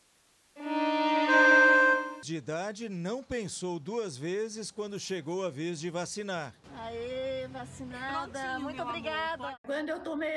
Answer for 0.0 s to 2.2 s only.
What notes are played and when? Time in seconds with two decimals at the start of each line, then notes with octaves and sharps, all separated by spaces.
0.62 D4 D#4
1.28 C5